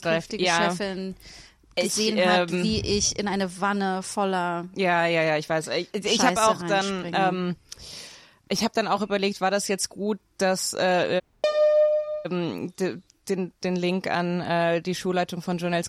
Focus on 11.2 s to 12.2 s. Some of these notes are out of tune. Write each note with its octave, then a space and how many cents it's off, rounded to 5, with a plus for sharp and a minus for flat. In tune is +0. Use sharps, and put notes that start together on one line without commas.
D#5 -45